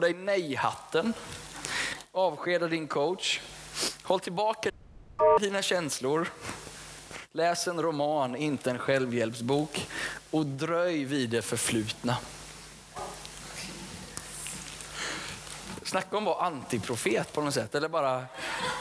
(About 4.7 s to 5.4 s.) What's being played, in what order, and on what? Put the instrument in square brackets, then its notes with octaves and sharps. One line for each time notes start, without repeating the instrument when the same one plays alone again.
[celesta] A4 D#5 A#5 D6